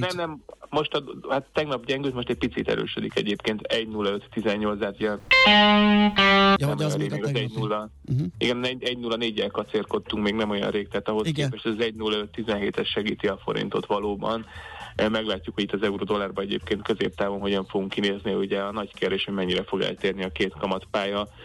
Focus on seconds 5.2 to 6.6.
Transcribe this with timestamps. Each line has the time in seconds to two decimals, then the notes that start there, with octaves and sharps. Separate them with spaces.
5.33 C5
5.46 G#3
6.18 G3